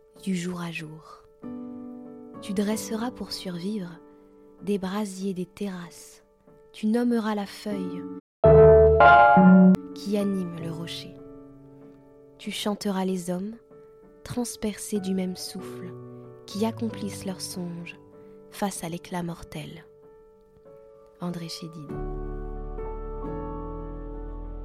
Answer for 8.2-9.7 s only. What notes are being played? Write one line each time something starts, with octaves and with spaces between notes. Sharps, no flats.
D#2 A4 E5
D5 F5 G#5 C6 F6
F#3